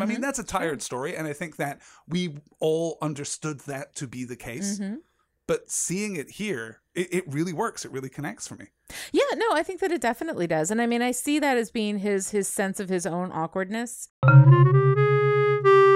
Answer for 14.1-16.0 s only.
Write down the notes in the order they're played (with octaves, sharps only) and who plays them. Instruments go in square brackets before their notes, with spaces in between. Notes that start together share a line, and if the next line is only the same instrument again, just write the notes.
[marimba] C3
[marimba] C#3 [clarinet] D#4
[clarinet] E4
F4
F#4
G4
G#4
G4